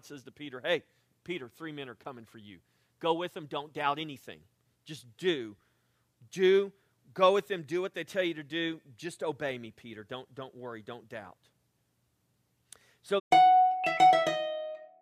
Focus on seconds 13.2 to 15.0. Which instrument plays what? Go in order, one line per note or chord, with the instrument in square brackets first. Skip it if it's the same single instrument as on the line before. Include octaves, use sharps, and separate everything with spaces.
[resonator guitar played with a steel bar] F#5
E5
F#5
E5
D#5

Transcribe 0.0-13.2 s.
says to Peter, Hey, Peter, three men are coming for you. Go with them. Don't doubt anything. Just do. Do. Go with them. Do what they tell you to do. Just obey me, Peter. Don't, don't worry. Don't doubt. So